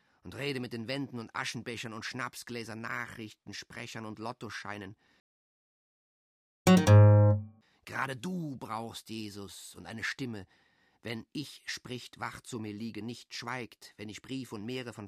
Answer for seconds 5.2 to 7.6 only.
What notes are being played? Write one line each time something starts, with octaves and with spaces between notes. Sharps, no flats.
F#3
D#3
G#2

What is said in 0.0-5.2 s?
und rede mit den Wänden und Aschenbechern und Schnapsgläser, Nachrichten, Sprechern und Lottoscheinen.